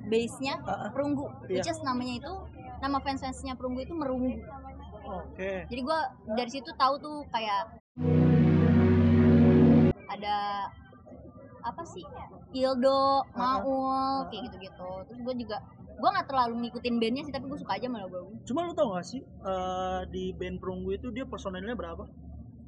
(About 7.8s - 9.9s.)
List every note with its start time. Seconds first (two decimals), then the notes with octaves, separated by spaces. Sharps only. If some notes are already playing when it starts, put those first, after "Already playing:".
7.95 F#2 D#3 F#3 B3
8.27 A#3
9.19 C#4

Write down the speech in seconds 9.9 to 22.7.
ada apa sih Ildo, Maul, kayak gitu-gitu. Terus gue juga gue nggak terlalu ngikutin bandnya sih, tapi gue suka aja malah gue. Cuma lu tau gak sih eh, di band perunggu itu dia personelnya berapa?